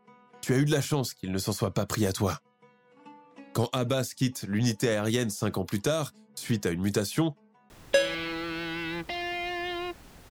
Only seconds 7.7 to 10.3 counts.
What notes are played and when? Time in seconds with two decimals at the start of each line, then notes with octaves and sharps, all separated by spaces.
7.94 E3 C#5
9.10 F4